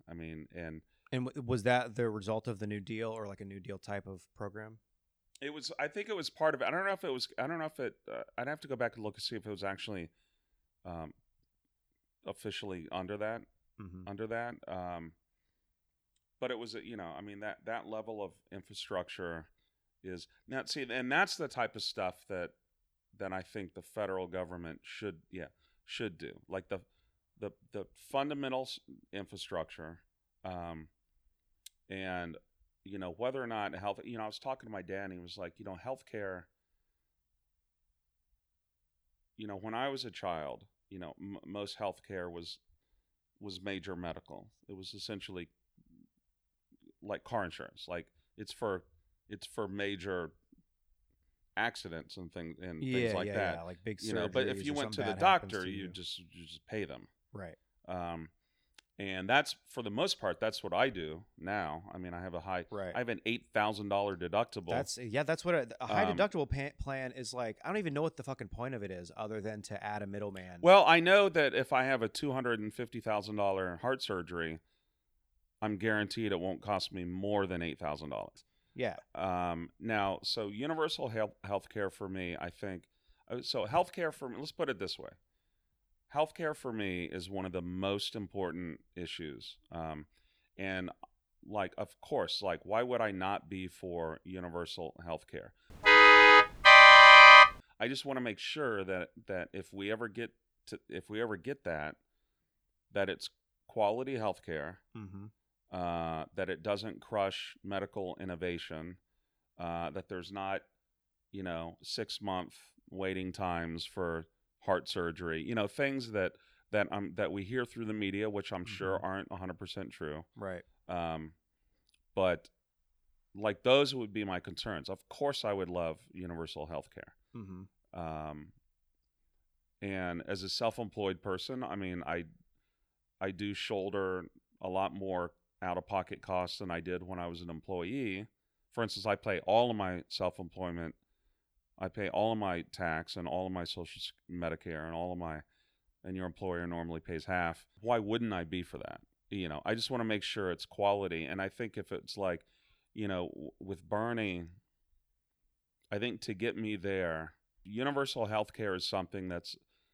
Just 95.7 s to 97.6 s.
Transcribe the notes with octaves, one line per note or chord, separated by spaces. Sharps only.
D#4 G#4 B4
D5 D#5 G5 B5 C6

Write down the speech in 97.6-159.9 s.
I just want to make sure that that if we ever get to if we ever get that, that it's quality healthcare mm-hmm. uh, that it doesn't crush medical innovation, uh, that there's not, you know, six month waiting times for heart surgery, you know, things that that um that we hear through the media, which I'm sure Mhm. aren't 100 percent true. right. Um, but like those would be my concerns. Of course, I would love universal health care. Mm-hmm. Um, and as a self-employed person, I mean, I I do shoulder a lot more out-of-pocket costs than I did when I was an employee. For instance, I pay all of my self-employment, I pay all of my tax and all of my social Medicare and all of my, and your employer normally pays half. Why wouldn't I be for that? You know, I just want to make sure it's quality. And I think if it's like, you know, with Bernie, I think to get me there, universal health care is something that's